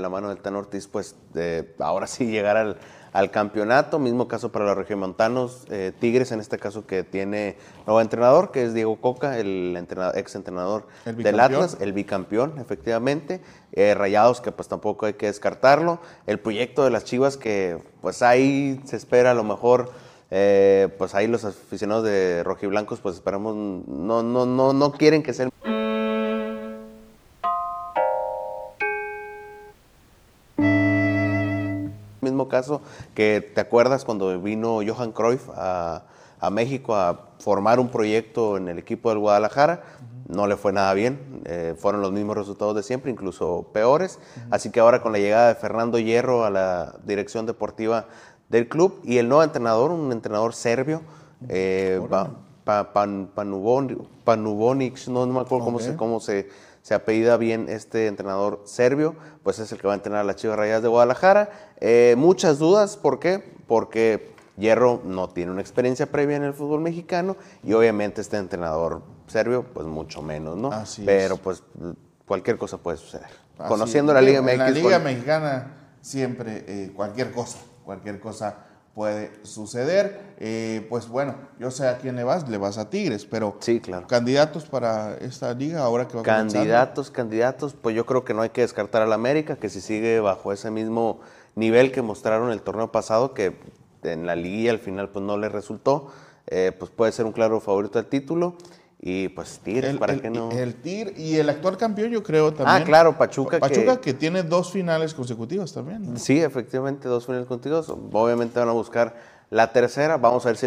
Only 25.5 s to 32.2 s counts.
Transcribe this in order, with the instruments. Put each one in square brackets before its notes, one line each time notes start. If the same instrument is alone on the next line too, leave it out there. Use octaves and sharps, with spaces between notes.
[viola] A3 C#5
[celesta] F5 C6 D#6
C5 D5 D#5 F#5 G#5 A#5
G#4 G#5 G6 C#7 D#7
[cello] G#2 E5 [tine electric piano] D4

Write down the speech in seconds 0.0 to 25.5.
la mano del Tan Ortiz, pues ahora sí llegar al, campeonato. Mismo caso para los regiomontanos, eh, Tigres en este caso que tiene nuevo entrenador, que es Diego Coca, el entrenador, ex entrenador del Atlas, el bicampeón, efectivamente. Eh, Rayados, que pues tampoco hay que descartarlo. El proyecto de las Chivas, que pues ahí se espera a lo mejor eh, pues ahí los aficionados de rojiblancos, pues esperamos, no, no, no, no quieren que sea el